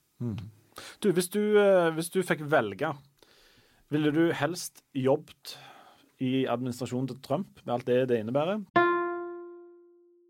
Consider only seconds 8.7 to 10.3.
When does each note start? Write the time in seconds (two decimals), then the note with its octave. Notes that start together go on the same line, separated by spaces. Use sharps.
8.76 F4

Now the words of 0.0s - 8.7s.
den. Du, hvis du, eh, hvis du fikk velge, ville du helst jobbet i administrasjonen til Trump, med alt det det innebærer?